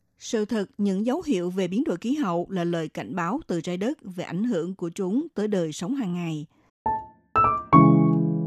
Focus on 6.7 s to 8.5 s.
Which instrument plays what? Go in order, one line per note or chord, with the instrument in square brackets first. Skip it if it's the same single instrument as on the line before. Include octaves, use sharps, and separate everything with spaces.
[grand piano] A5
E6
D6
C#3 E3 G#3 C#6